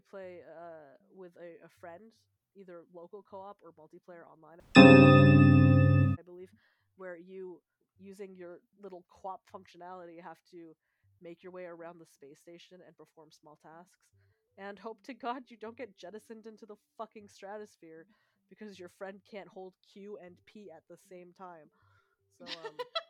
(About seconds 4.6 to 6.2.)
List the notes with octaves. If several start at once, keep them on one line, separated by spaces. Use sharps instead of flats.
G2 C#3 C4 D#6 A6 E7